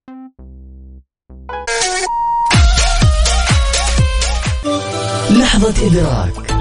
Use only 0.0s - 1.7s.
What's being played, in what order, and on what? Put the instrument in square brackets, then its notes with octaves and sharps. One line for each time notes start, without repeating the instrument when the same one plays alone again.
[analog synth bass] C4
C2
C2
[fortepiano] B4 G#5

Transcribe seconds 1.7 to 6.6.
لحظة إدراك.